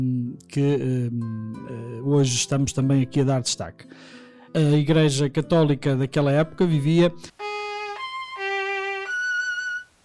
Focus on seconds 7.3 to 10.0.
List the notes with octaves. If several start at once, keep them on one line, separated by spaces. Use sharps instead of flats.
G#4
C6
G4
F#6